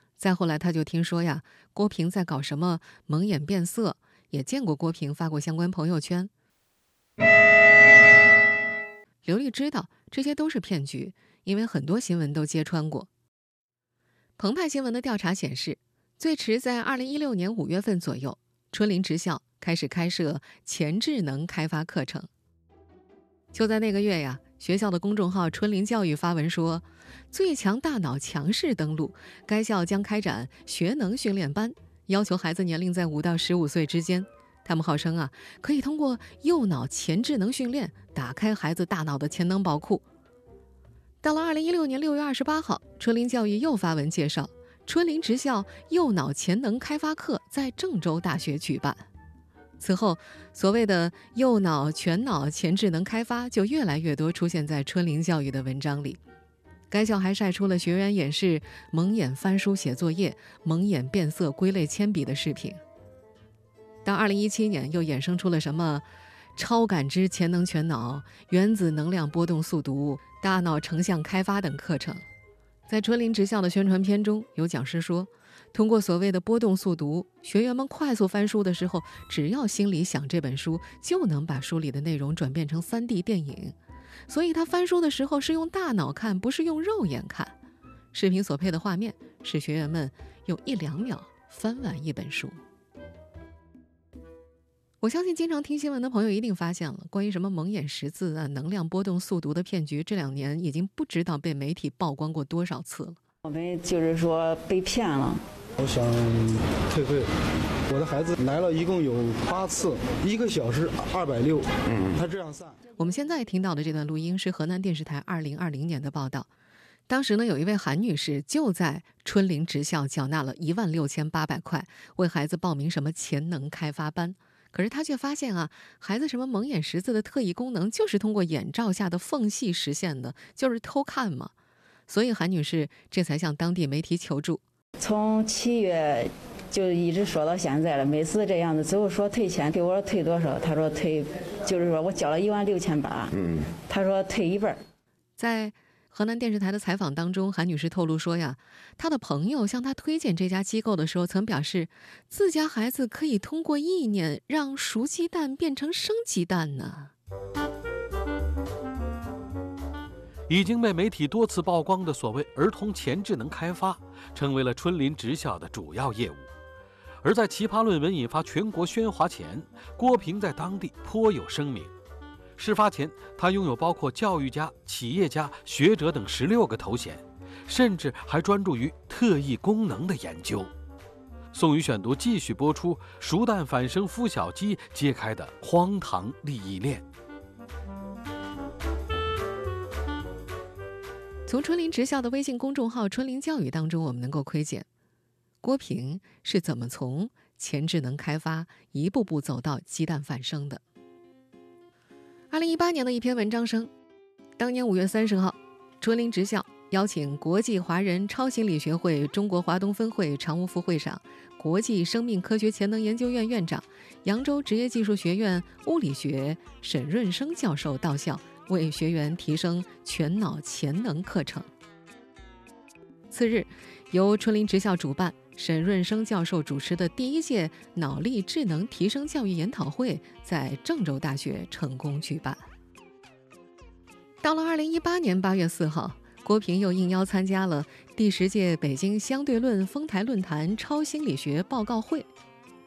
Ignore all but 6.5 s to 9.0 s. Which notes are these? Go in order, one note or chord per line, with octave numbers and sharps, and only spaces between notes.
G#3 E5